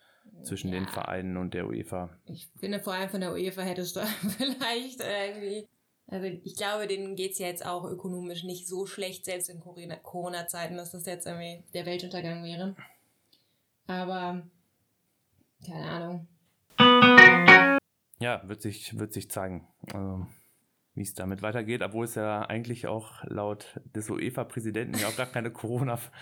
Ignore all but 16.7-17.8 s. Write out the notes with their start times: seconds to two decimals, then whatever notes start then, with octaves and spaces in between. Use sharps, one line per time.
16.80 B3
17.02 B3
17.18 F#4 A#4
17.26 F3
17.48 C#4 F#4 A#4